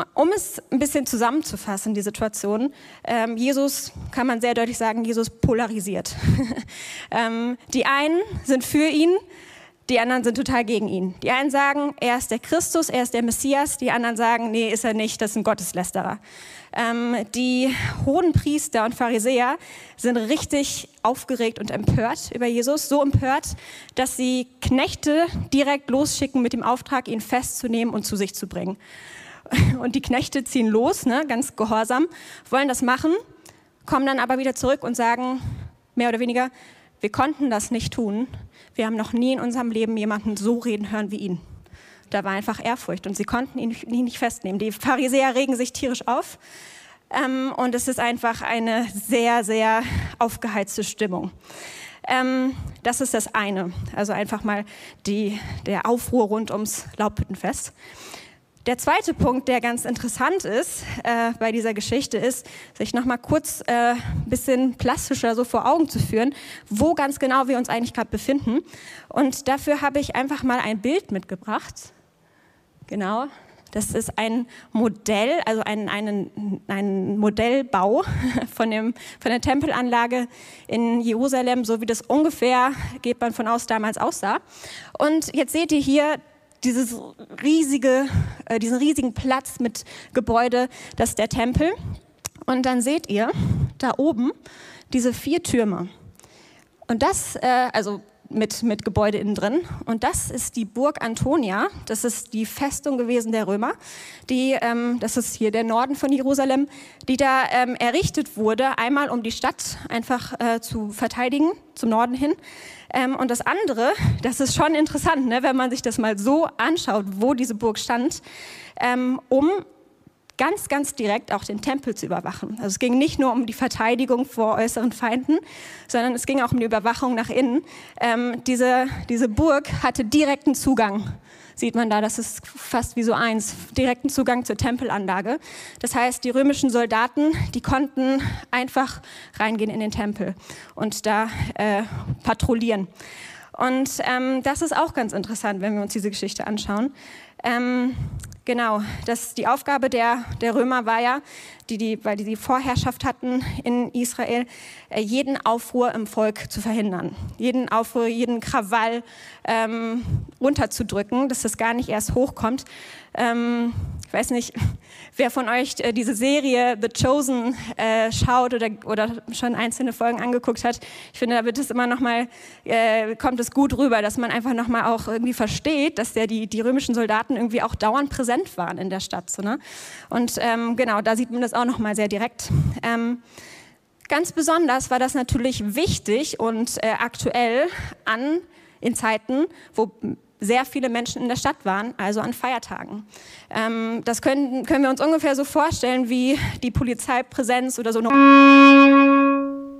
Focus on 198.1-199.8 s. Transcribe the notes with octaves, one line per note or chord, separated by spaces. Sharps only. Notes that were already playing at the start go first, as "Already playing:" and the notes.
Already playing: C#4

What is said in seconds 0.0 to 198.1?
um es ein bisschen zusammenzufassen, die Situation, ähm, Jesus, kann man sehr deutlich sagen, Jesus polarisiert. ähm, die einen sind für ihn, die anderen sind total gegen ihn. Die einen sagen, er ist der Christus, er ist der Messias. Die anderen sagen, nee, ist er nicht, das ist ein Gotteslästerer. Ähm, die hohen Priester und Pharisäer sind richtig aufgeregt und empört über Jesus. So empört, dass sie Knechte direkt losschicken mit dem Auftrag, ihn festzunehmen und zu sich zu bringen. Und die Knechte ziehen los, ne, ganz gehorsam, wollen das machen, kommen dann aber wieder zurück und sagen, mehr oder weniger, wir konnten das nicht tun, wir haben noch nie in unserem Leben jemanden so reden hören wie ihn. Da war einfach Ehrfurcht und sie konnten ihn nicht festnehmen. Die Pharisäer regen sich tierisch auf ähm, und es ist einfach eine sehr, sehr aufgeheizte Stimmung. Ähm, das ist das eine. Also einfach mal die, der Aufruhr rund ums Laubhüttenfest. Der zweite Punkt, der ganz interessant ist äh, bei dieser Geschichte, ist, sich noch mal kurz ein äh, bisschen plastischer so vor Augen zu führen, wo ganz genau wir uns eigentlich gerade befinden. Und dafür habe ich einfach mal ein Bild mitgebracht. Genau, das ist ein Modell, also ein, ein, ein Modellbau von, dem, von der Tempelanlage in Jerusalem, so wie das ungefähr, geht man von aus, damals aussah. Und jetzt seht ihr hier dieses riesige, äh, diesen riesigen Platz mit Gebäude, das ist der Tempel. Und dann seht ihr da oben diese vier Türme. Und das, äh, also mit, mit Gebäude innen drin. Und das ist die Burg Antonia. Das ist die Festung gewesen der Römer. Die, ähm, das ist hier der Norden von Jerusalem, die da ähm, errichtet wurde, einmal um die Stadt einfach äh, zu verteidigen, zum Norden hin. Ähm, und das andere, das ist schon interessant, ne, wenn man sich das mal so anschaut, wo diese Burg stand, ähm, um ganz, ganz direkt auch den Tempel zu überwachen. Also es ging nicht nur um die Verteidigung vor äußeren Feinden, sondern es ging auch um die Überwachung nach innen. Ähm, diese, diese Burg hatte direkten Zugang sieht man da, das ist fast wie so eins, direkten Zugang zur Tempelanlage. Das heißt, die römischen Soldaten, die konnten einfach reingehen in den Tempel und da äh, patrouillieren. Und ähm, das ist auch ganz interessant, wenn wir uns diese Geschichte anschauen. Ähm, Genau, das, die Aufgabe der, der Römer war ja, die, die, weil die die Vorherrschaft hatten in Israel, äh, jeden Aufruhr im Volk zu verhindern. Jeden Aufruhr, jeden Krawall ähm, runterzudrücken, dass das gar nicht erst hochkommt. Ähm, ich weiß nicht, wer von euch äh, diese Serie The Chosen äh, schaut oder, oder schon einzelne Folgen angeguckt hat. Ich finde, da wird es immer noch mal, äh, kommt es gut rüber, dass man einfach noch mal auch irgendwie versteht, dass der, die, die römischen Soldaten irgendwie auch dauernd präsent waren in der Stadt. So, ne? Und ähm, genau, da sieht man das auch noch mal sehr direkt. Ähm, ganz besonders war das natürlich wichtig und äh, aktuell an in Zeiten, wo sehr viele Menschen in der Stadt waren, also an Feiertagen. Ähm, das können, können wir uns ungefähr so vorstellen wie die Polizeipräsenz oder so eine